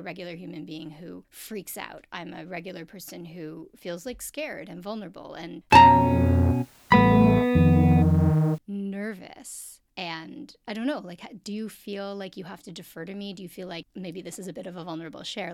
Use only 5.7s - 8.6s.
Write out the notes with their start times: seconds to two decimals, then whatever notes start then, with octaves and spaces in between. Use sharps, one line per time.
5.72 F2 B2 C#4 A5 A#5
6.92 A1 G3 A3 B3 B5
7.55 F2 D#3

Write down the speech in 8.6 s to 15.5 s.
nervous. And I don't know, like, do you feel like you have to defer to me? Do you feel like maybe this is a bit of a vulnerable share?